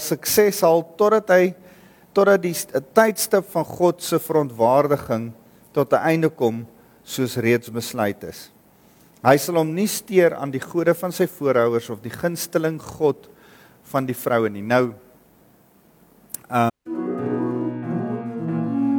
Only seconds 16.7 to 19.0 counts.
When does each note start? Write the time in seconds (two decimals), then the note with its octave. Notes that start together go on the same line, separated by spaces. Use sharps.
16.86 B3 E4
16.94 F#3 F#4
17.02 D#3
17.07 G#4
17.10 C#3
17.18 B2 G#4
17.26 D#4
17.34 E4
17.43 F#4
17.51 E4
17.61 D#4
17.83 A#2 E3
17.91 F#3
17.99 G#3
18.08 A#3
18.26 A#3
18.37 E3
18.48 A#2 E3
18.64 C#4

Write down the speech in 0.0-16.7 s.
sukses haal totdat hy totdat die tydstip van God se verontwaardiging tot 'n einde kom soos reeds besluit is. Hy sal hom nie steur aan die gode van sy voorouers of die gunsteling god van die vroue nie. Nou ehm